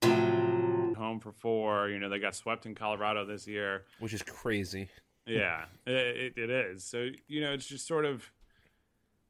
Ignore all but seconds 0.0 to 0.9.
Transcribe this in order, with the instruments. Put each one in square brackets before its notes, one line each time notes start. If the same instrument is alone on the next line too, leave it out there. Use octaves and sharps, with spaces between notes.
[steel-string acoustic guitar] A2 C3 F3 F#3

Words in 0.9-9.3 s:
home for four? You know, they got swept in Colorado this year, which is crazy. Yeah, it, it is. So you know, it's just sort of